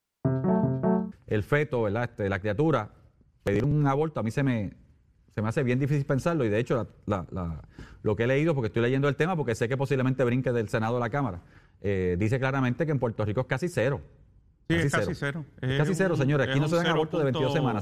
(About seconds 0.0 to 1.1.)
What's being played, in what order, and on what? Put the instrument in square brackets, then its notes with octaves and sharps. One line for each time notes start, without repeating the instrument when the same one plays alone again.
[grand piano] C3
F#3 A3
C3
F#3 A3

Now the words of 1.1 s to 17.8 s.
el feto, ¿verdad? Este, la criatura, pedir un aborto, a mí se me, se me hace bien difícil pensarlo. Y de hecho, la- la- la- lo que he leído, porque estoy leyendo el tema, porque sé que posiblemente brinque del Senado a la Cámara, eh, dice claramente que en Puerto Rico es casi cero. Sí, es casi cero. Es Es casi cero, señores. Aquí no se dan abortos de 22 0.2, semanas.